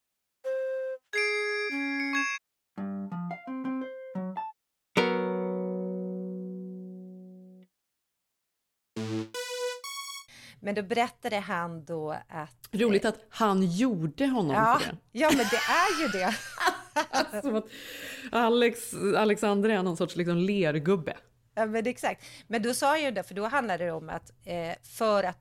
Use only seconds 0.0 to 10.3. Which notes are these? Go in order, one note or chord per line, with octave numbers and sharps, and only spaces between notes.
C5
G#4 G#6 C7 D7
C#4
C#7
C#6 G#6 E7
G2
F3
F5
C4
C4
C5
F#3
A5
F#3 B3 A#4
A2
B4
C#6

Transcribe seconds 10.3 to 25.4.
Men då berättade han då att... Roligt att han gjorde honom ja, för det. Ja, men det är ju det. Som att Alex, Alexander är någon sorts liksom lergubbe. Ja, men exakt. Men då sa jag ju det, för då handlade det om att eh, för att